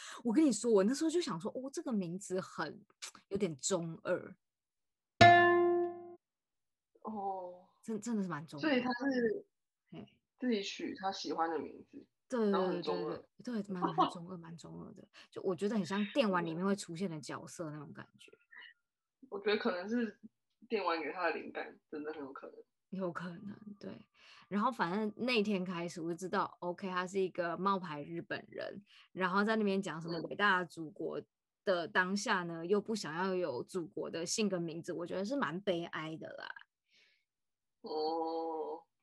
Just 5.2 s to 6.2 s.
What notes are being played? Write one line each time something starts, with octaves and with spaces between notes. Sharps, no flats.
F4